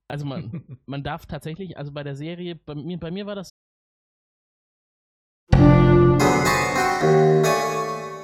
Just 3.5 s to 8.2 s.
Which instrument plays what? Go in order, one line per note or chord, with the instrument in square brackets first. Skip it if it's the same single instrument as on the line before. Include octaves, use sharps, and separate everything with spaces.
[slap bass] F1 [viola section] F3 D4
[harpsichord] D3 F#3 B3 G#4 C5
C5 D#5 G#5 A5 B5 C#6
C4 F#4 G5
D#2
A3 C#5 D5 G#5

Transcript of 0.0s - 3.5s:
also man, man darf tatsächlich, also bei der Serie, bei mir, bei mir war das